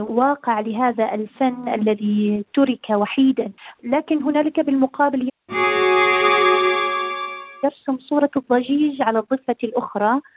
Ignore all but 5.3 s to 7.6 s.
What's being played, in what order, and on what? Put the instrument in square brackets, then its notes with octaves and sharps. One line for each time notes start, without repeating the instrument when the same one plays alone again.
[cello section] F#4 G#4 [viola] C#5 D6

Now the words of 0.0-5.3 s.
واقع لهذا الفن الذي ترك وحيدا. لكن هنالك بالمقابل